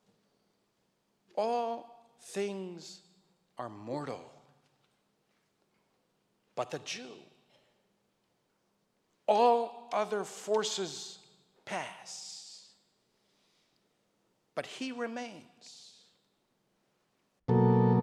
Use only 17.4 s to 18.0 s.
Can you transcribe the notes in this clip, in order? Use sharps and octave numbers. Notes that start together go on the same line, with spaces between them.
B2 F#3 A#3 A4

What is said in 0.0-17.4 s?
All things are mortal, but the Jew, all other forces pass, but he remains.